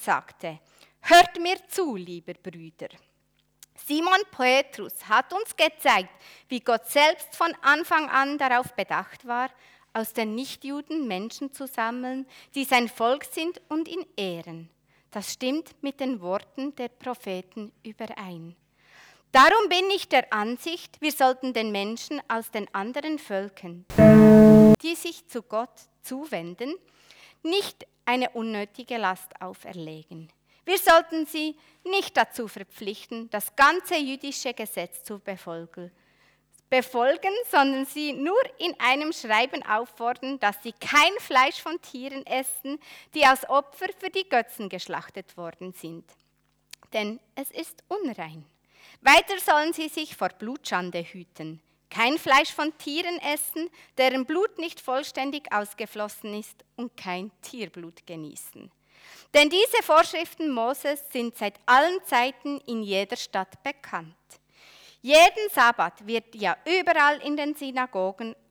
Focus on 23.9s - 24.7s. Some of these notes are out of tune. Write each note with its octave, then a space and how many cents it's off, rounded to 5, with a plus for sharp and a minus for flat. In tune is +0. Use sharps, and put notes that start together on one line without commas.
D#3 -10 A3 -35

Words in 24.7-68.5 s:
die sich zu Gott zuwenden, nicht eine unnötige Last auferlegen. Wir sollten sie nicht dazu verpflichten, das ganze jüdische Gesetz zu befolgen, befolgen, sondern sie nur in einem Schreiben auffordern, dass sie kein Fleisch von Tieren essen, die als Opfer für die Götzen geschlachtet worden sind. Denn es ist unrein. Weiter sollen sie sich vor Blutschande hüten, kein Fleisch von Tieren essen, deren Blut nicht vollständig ausgeflossen ist, und kein Tierblut genießen. Denn diese Vorschriften Moses sind seit allen Zeiten in jeder Stadt bekannt. Jeden Sabbat wird ja überall in den Synagogen